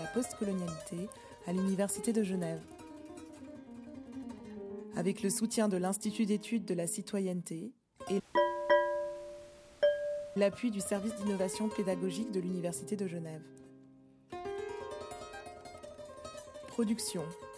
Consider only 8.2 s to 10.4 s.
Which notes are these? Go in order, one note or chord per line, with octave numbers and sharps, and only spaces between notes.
F4 D5
F4 D5
D5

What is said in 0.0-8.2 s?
la postcolonialité à l'Université de Genève. Avec le soutien de l'Institut d'études de la citoyenneté et